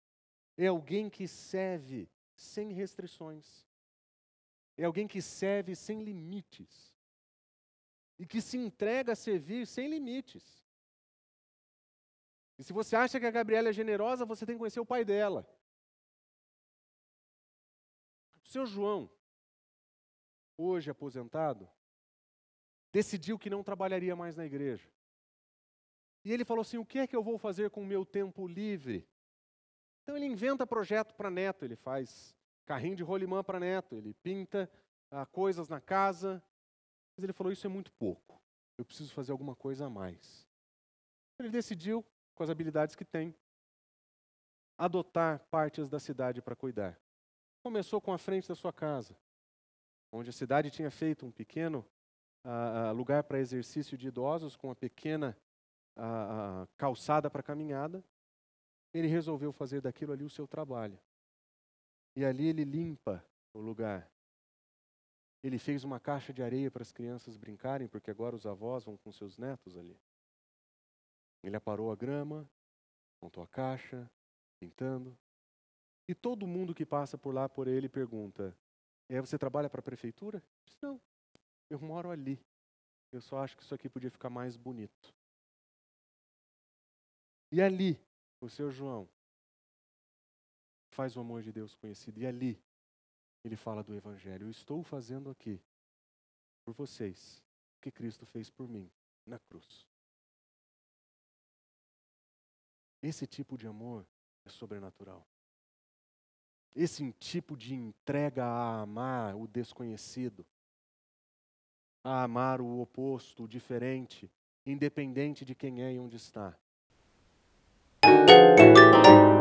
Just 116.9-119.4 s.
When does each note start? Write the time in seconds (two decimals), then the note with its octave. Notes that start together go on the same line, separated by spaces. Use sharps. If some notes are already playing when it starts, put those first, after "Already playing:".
118.03 D3 D#3 F#4 G#5
118.28 F3 G#4 B4 F#5
118.57 A2 E3 F#4 C#7 E7
118.76 G4 E5 D6 A6
118.93 C4 D#4
119.04 G#2 G3 F#4 D5 G5 A#5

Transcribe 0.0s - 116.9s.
É alguém que serve sem restrições. É alguém que serve sem limites. E que se entrega a servir sem limites. E se você acha que a Gabriela é generosa, você tem que conhecer o pai dela. O seu João, hoje aposentado, decidiu que não trabalharia mais na igreja. E ele falou assim: o que é que eu vou fazer com o meu tempo livre? Então ele inventa projeto para neto, ele faz carrinho de rolimã para neto, ele pinta ah, coisas na casa. Mas ele falou: isso é muito pouco, eu preciso fazer alguma coisa a mais. Ele decidiu, com as habilidades que tem, adotar partes da cidade para cuidar. Começou com a frente da sua casa, onde a cidade tinha feito um pequeno uh, lugar para exercício de idosos, com uma pequena uh, calçada para caminhada. Ele resolveu fazer daquilo ali o seu trabalho. E ali ele limpa o lugar. Ele fez uma caixa de areia para as crianças brincarem, porque agora os avós vão com seus netos ali. Ele aparou a grama, montou a caixa, pintando. E todo mundo que passa por lá por ele pergunta: é, Você trabalha para a prefeitura? Diz, Não, eu moro ali. Eu só acho que isso aqui podia ficar mais bonito. E ali, o seu João faz o amor de Deus conhecido. E ali, ele fala do Evangelho. Eu estou fazendo aqui por vocês o que Cristo fez por mim na cruz. Esse tipo de amor é sobrenatural. Esse tipo de entrega a amar o desconhecido a amar o oposto, o diferente, independente de quem é e onde está.